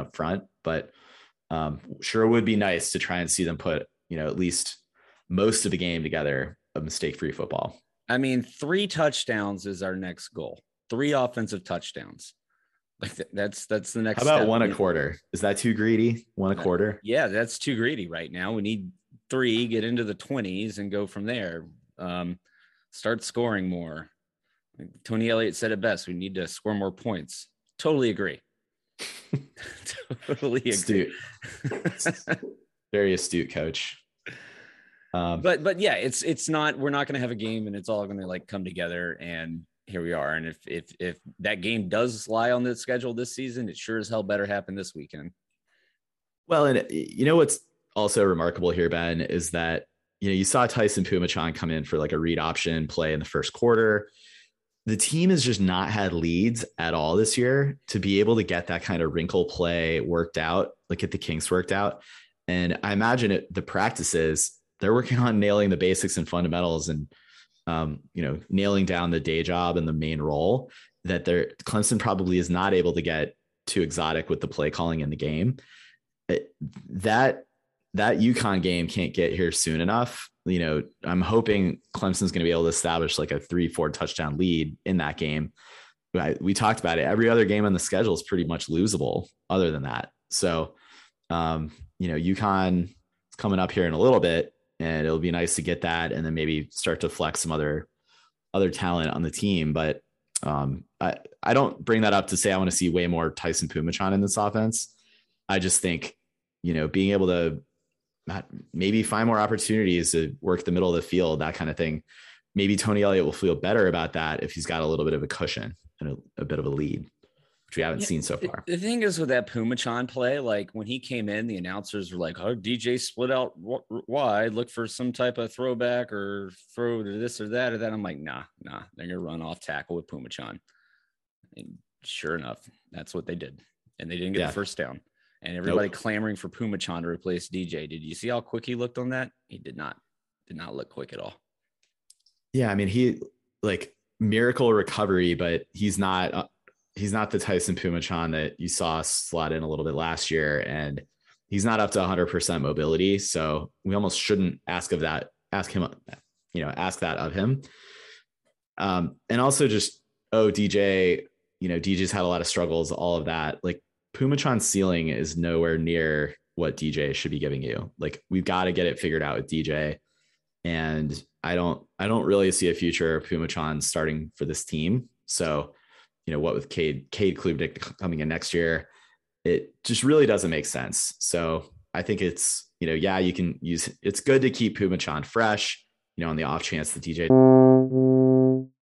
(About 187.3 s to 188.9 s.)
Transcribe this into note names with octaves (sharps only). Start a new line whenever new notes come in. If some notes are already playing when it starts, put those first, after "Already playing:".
Already playing: C3
C3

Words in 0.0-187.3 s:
up front. But um, sure would be nice to try and see them put, you know, at least most of the game together of mistake free football. I mean, three touchdowns is our next goal. Three offensive touchdowns. Like th- that's that's the next. How about step. one a quarter? Is that too greedy? One a Uh, quarter? Yeah, that's too greedy right now. We need three, get into the twenties, and go from there. Um, start scoring more. Tony Elliott said it best. We need to score more points. Totally agree. totally agree. Astute. Very astute coach. Um, but but yeah, it's it's not. We're not going to have a game, and it's all going to like come together. And here we are. And if if if that game does lie on the schedule this season, it sure as hell better happen this weekend. Well, and you know what's also remarkable here, Ben, is that you know you saw Tyson Phommachanh come in for like a read option play in the first quarter. The team has just not had leads at all this year to be able to get that kind of wrinkle play worked out, like get the kinks worked out. And I imagine it the practices they're working on nailing the basics and fundamentals and um, you know nailing down the day job and the main role that they're Clemson probably is not able to get too exotic with the play calling in the game it- that that UConn game can't get here soon enough. You know, I'm hoping Clemson's going to be able to establish like a three, four touchdown lead in that game. I, we talked about it. Every other game on the schedule is pretty much losable other than that. So, um, you know, UConn is coming up here in a little bit and it'll be nice to get that and then maybe start to flex some other, other talent on the team. But, um, I, I don't bring that up to say I want to see way more Tyson Phommachanh in this offense. I just think, you know, being able to maybe find more opportunities to work the middle of the field, that kind of thing. Maybe Tony Elliott will feel better about that if he's got a little bit of a cushion and a, a bit of a lead, which we haven't Yeah, seen so far. The thing is with that Phommachanh play, like when he came in, the announcers were like, "Oh, DJ split out wide, look for some type of throwback or throw to this or that or that." I'm like, "Nah, nah, they're gonna run off tackle with Phommachanh." And sure enough, that's what they did, and they didn't get Yeah. the first down. And everybody clamoring for Phommachanh to replace DJ. Did you see how quick he looked on that? He did not. Did not look quick at all. Yeah, I mean he like miracle recovery, but he's not uh, he's not the Tyson Phommachanh that you saw slot in a little bit last year, and he's not up to 100 percent mobility. So we almost shouldn't ask of that, ask him, you know, ask that of him. Um, and also just oh DJ, you know, DJ's had a lot of struggles, all of that. Like Phommachanh's ceiling is nowhere near what DJ should be giving you. Like we've got to get it figured out with DJ. And I don't I don't really see a future Phommachanh starting for this team. So, you know, what with Cade Cade Klubnik coming in next year, it just really doesn't make sense. So I think it's, you know, yeah, you can use it's good to keep Phommachanh fresh, you know, on the off chance the DJ